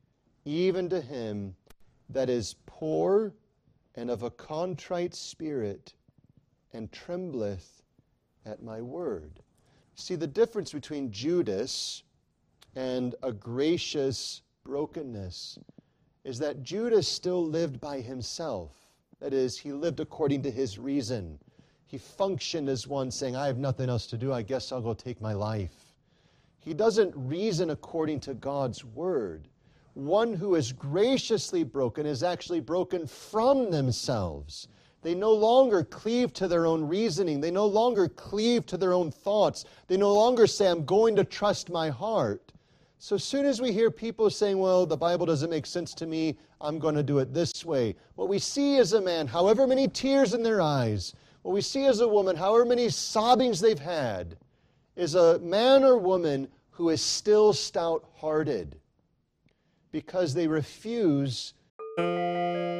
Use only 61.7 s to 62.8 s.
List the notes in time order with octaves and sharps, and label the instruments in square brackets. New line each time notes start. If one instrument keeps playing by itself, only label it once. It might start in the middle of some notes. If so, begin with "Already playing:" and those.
[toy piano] A4
[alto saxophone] F3 [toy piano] A4
[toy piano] F5
F5
D5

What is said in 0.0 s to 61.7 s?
even to him that is poor and of a contrite spirit, and trembleth at my word. See the difference between Judas and a gracious brokenness is that Judas still lived by himself. That is, he lived according to his reason. He functioned as one saying, I have nothing else to do. I guess I'll go take my life. He doesn't reason according to God's word one who is graciously broken is actually broken from themselves. They no longer cleave to their own reasoning. They no longer cleave to their own thoughts. They no longer say, I'm going to trust my heart. So as soon as we hear people saying, well, the Bible doesn't make sense to me, I'm going to do it this way. What we see is a man, however many tears in their eyes, what we see as a woman, however many sobbings they've had, is a man or woman who is still stout hearted because they refuse